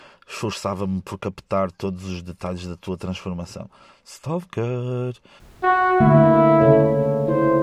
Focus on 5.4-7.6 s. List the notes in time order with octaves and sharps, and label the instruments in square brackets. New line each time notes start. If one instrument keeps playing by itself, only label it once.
[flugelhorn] F#4
[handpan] D3 A3 A#3 [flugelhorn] E4
[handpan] C#3 A4 C#5
[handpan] E4 [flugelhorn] C5